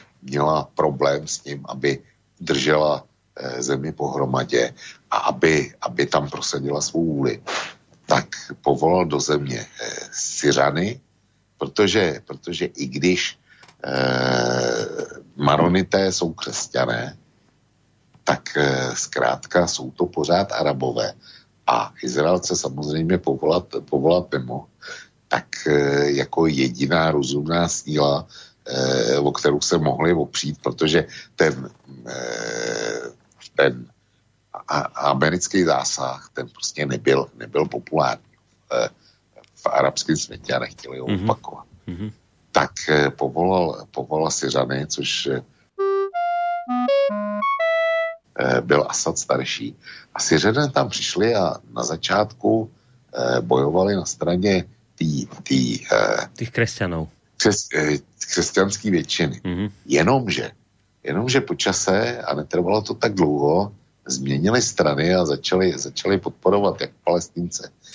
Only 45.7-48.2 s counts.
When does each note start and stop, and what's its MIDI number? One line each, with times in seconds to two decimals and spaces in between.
45.79 46.04 67
46.15 46.60 77
46.69 46.88 59
46.88 47.09 73
47.10 47.39 56
47.42 47.55 85
47.60 48.11 76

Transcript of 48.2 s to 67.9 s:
byl Asad starší. A Syřané tam přišli a na začátku bojovali na straně tý, tý, těch křesťanů. Křes, křesťanský většiny. Mm-hmm. Jenomže, jenomže po čase, a netrvalo to tak dlouho, změnili strany a začali, začali podporovat jak palestince,